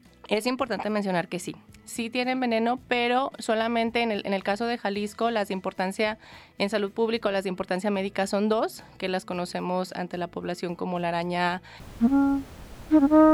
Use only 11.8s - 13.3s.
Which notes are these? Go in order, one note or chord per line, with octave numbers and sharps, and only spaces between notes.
A#3
C#4
D#4
C#4
D#4